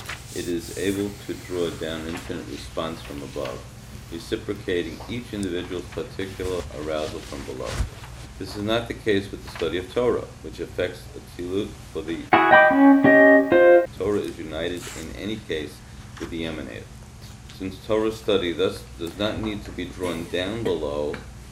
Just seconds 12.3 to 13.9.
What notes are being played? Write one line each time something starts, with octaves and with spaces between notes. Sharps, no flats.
E4 F#4 G#4 F#5
D#5 G5 B5 D6
C#4
C#4 G4 D#5
F4 C5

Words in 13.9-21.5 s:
Torah is united in any case with the emanator. Since Torah study thus does not need to be drawn down below,